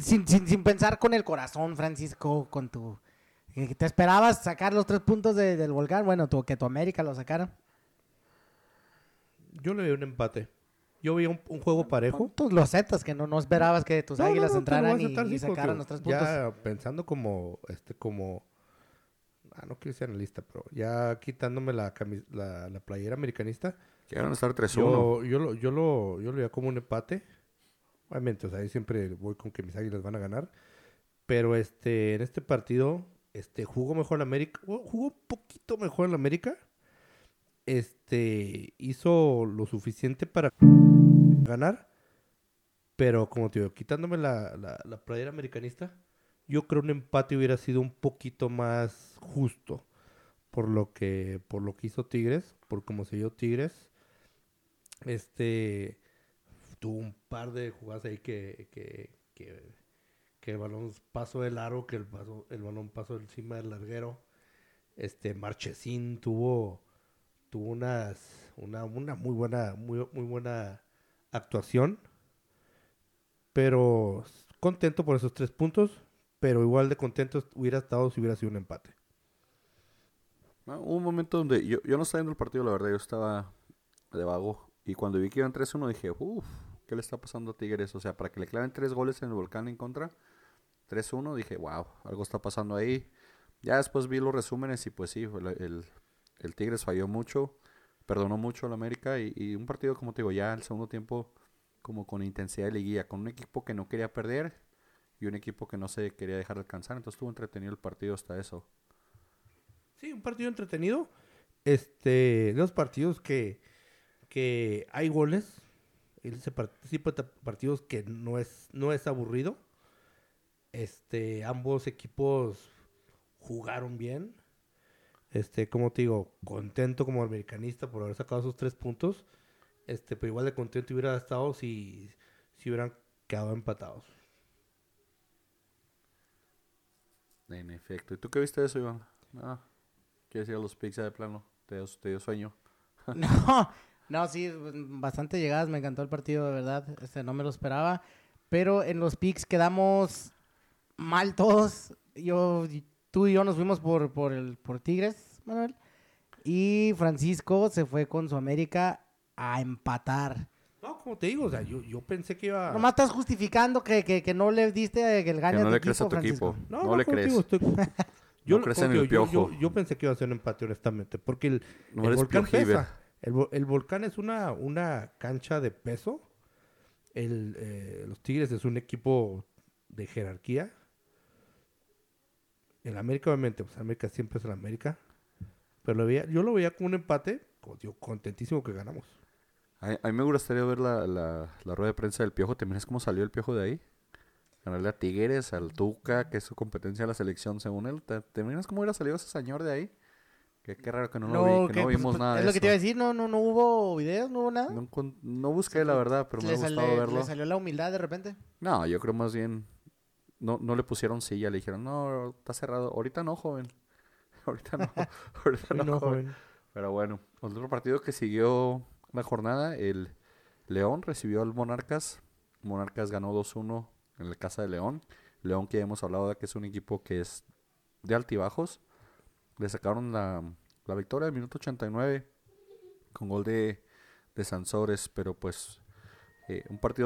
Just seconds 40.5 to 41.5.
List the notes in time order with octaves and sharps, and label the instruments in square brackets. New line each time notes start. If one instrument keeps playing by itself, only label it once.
[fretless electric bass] C#3 E3 A3 D4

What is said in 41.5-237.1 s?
ganar. Pero como te digo, quitándome la, la, la playera americanista, yo creo un empate hubiera sido un poquito más justo. Por lo que, por lo que hizo Tigres, por cómo se dio Tigres. Este tuvo un par de jugadas ahí que, que, que, el balón pasó del aro, que el balón pasó encima del larguero. Este Marchesín tuvo tuvo unas una, una muy buena muy, muy buena actuación. Pero contento por esos tres puntos, pero igual de contento hubiera estado si hubiera sido un empate. Ah, Hubo un momento donde yo, yo no estaba viendo el partido, la verdad, yo estaba de vago. Y cuando vi que iban 3-1 dije, uff, ¿qué le está pasando a Tigres? O sea, para que le claven tres goles en el volcán en contra, 3-1, dije, wow, algo está pasando ahí. Ya después vi los resúmenes y pues sí, el, el, Tigres falló mucho, perdonó mucho al América y, un partido, como te digo, ya el segundo tiempo como con intensidad de liguilla, con un equipo que no quería perder y un equipo que no se quería dejar alcanzar. Entonces estuvo entretenido el partido hasta eso. Sí, un partido entretenido. Este, de los partidos que, que hay goles. Ese part- tipo de partidos que no es, no es aburrido. Este, ambos equipos jugaron bien. Este, como te digo, contento como americanista por haber sacado esos tres puntos. Este, pero igual de contento hubiera estado si, si hubieran quedado empatados. En efecto. ¿Y tú qué viste de eso, Iván? Ah, ¿qué decir a los picks de plano? ¿Te dio, te dio sueño? No, no, sí, bastante llegadas, me encantó el partido, de verdad, este, no me lo esperaba, pero en los picks quedamos mal todos, yo, tú y yo nos fuimos por, por, el, por Tigres, Manuel. Y Francisco se fue con su América a empatar. No, como te digo, o sea, yo, yo pensé que iba... Nomás estás justificando que, que, que no le diste el gane Que a no tu le crees a tu Francisco. equipo. No, No no, le crees. digo, estoy- No crees en el yo- piojo. Yo, yo pensé que iba a ser un empate, honestamente. Porque el, No el volcán piojiver. pesa. El, el volcán es una, una cancha de peso. El, eh, los Tigres es un equipo de jerarquía. El América, obviamente, pues América siempre es el América. Pero lo veía, yo lo veía como un empate. Como contentísimo que ganamos. A, a mí me gustaría ver la, la, la rueda de prensa del Piojo. ¿Te imaginas cómo salió el Piojo de ahí? Ganarle a Tigres, al Tuca, que es su competencia de la selección según él. ¿Te, te cómo hubiera salido ese señor de ahí? Qué, qué raro que no, lo vi, que que, no pues, vimos pues, nada Es de lo que te iba a decir, no, no, no hubo videos, no hubo nada. No, busqué la verdad, pero me ha gustado sale- verlo. le salió la humildad de repente. No, yo creo más bien... No, no le pusieron silla, le dijeron, no, está cerrado. Ahorita no, joven. Ahorita no, ahorita no, No, joven. joven. Pero bueno, otro partido que siguió la jornada, el León recibió al Monarcas. Monarcas ganó 2-1 en la casa de León. León que ya hemos hablado de que es un equipo que es de altibajos. Le sacaron la, la victoria al minuto 89 con gol de, de Sansores, pero pues eh, un partido